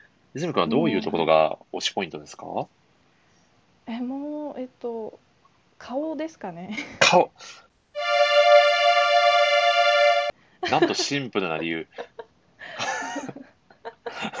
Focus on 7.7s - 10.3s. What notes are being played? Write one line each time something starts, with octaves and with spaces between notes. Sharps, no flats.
D5 F5